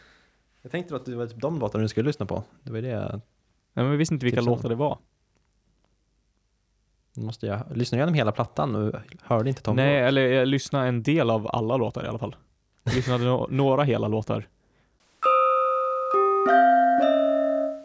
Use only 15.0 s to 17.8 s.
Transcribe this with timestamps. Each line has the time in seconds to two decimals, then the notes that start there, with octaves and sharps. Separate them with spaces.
15.23 C5 D#6 E6
16.11 G4 D#6
16.46 C4 E5 F5 G6
16.98 C#4 C#5 D#5 E5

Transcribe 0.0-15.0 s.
Jag tänkte att det var typ de låtarna du skulle lyssna på. Det var det jag Nej, men vi visste inte vilka låtar det var. måste jag lyssna igenom hela plattan och hörde inte Tom Nej, York. eller jag lyssnade en del av alla låtar i alla fall. Jag lyssnade no- några hela låtar.